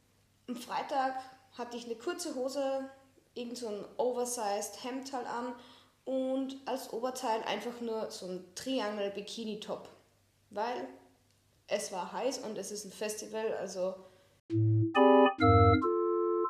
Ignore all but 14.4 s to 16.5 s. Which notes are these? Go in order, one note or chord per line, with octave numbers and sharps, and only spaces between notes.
A2
C4 G4 G#4 D5 G#5 B5
F2 G#2 A#4 F5 E6
F4 A4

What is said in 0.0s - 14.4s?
am Freitag hatte ich eine kurze Hose, irgend so ein oversized Hemd halt an und als Oberteil einfach nur so ein Triangle Bikini Top, weil es war heiß und es ist ein Festival, also